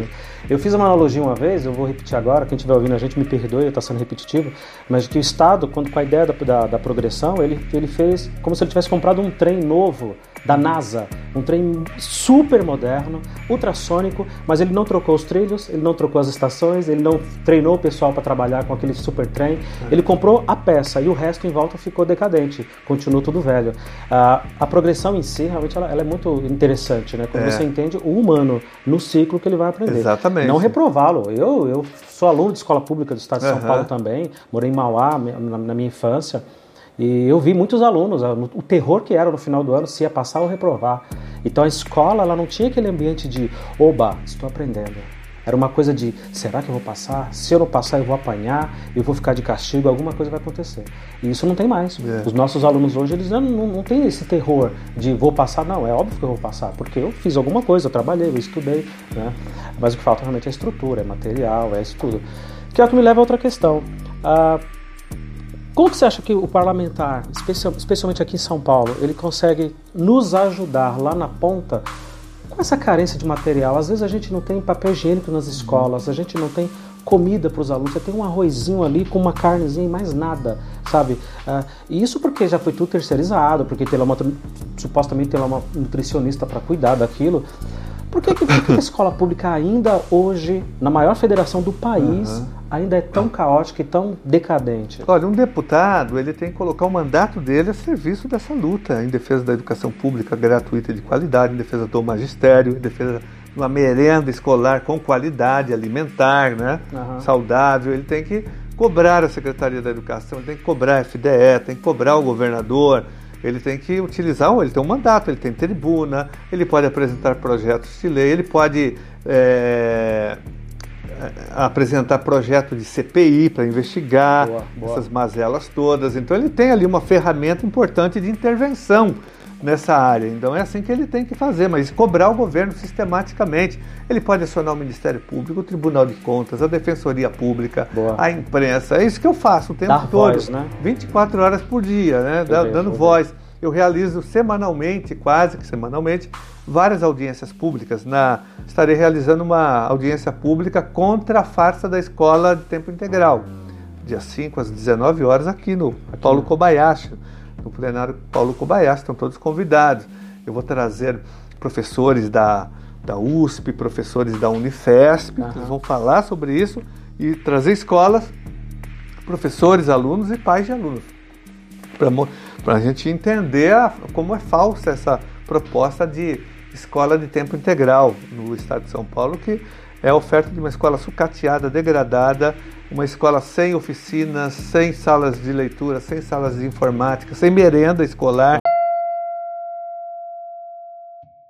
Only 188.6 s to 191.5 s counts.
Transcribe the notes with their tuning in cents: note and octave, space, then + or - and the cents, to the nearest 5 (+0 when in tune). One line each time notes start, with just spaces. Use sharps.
F5 -30